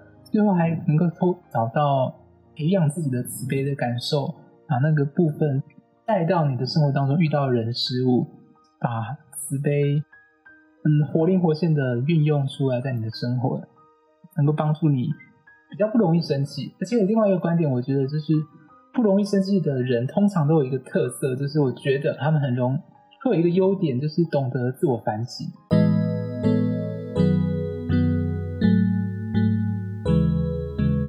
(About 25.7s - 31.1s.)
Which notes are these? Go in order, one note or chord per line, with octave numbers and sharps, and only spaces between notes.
A2 E3 G#3 B3 B4 D#5
A2 E3 G#3 B3 A4 C#5
F#2 D#3 F#3 B3 G#4 B4
F#2 D#3 F#3 B3
G#2 F#3 A3
G#2 F#3 A3
D#2 C#3 E3 G#3 G#4 B4
D#2 C#3 E3 G#3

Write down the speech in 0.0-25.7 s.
最后还能够偷找到培养自己的慈悲的感受，把那个部分带到你的生活当中，遇到人事物，把慈悲嗯活灵活现的运用出来，在你的生活，能够帮助你比较不容易生气。而且另外一个观点，我觉得就是。不容易生气的人，通常都有一个特色，就是我觉得他们很容会有一个优点，就是懂得自我反省。